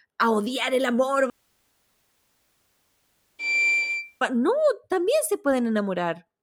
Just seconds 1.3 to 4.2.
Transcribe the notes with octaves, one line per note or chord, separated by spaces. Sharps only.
D7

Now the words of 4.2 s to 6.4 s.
va- No, también se pueden enamorar.